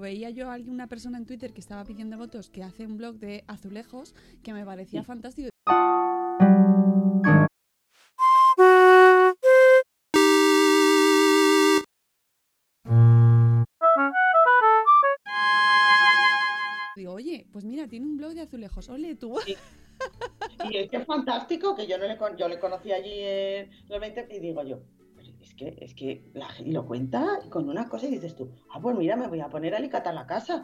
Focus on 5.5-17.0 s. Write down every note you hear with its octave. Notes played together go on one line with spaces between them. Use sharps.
F4 F#5 A5 C#6 D#6
F#3 G3
G#1 D#3 D4 C#6 G#6
C6
F#4
C5
D#4 G4
A#2
E5
C#4
F#5
E5
B4
A4
D6
C#5
G#5 C6